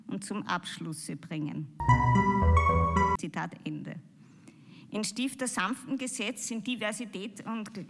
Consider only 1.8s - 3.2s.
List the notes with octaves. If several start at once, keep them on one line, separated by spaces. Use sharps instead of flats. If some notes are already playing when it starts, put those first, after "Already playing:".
Already playing: C#2 A#5
B2 B5
G3 B5
E2
C#6
E2
G3 B5